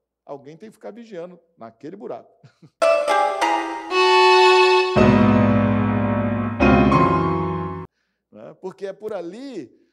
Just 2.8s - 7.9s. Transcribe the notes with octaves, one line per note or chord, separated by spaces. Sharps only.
D5 E5
G4 G#4 D5
E4 G4 G#4 A#5
F#4 A5
A#1 G#2 B2 B3 D#5 E7
C#2 B2 C4 C#4 F4 D#7
F#2 E3 C6 C#6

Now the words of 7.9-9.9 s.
É? Porque é por ali